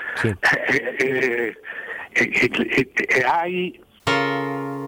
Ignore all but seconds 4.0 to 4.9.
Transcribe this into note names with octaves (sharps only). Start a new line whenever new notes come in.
C#3 F4 A4 A#4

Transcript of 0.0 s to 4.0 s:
Sì. Eh, eh, e hai